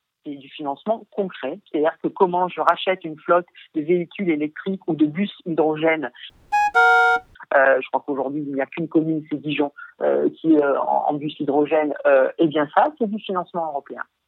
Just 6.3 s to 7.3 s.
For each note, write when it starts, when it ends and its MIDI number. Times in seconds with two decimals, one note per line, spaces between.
6.53 6.67 80
6.75 7.16 70
6.75 7.16 78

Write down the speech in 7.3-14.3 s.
Euh, je crois qu'aujourd'hui, il n'y a qu'une commune, c'est Dijon, euh, qui euh, en, bus hydrogène. Eh bien ça, c'est du financement européen.